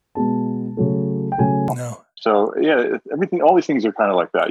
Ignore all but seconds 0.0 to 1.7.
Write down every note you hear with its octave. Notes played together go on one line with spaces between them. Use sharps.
B2 G#3 B3 A5
C#3 F#3 A3
G5
C#3 F#3 A3 G#5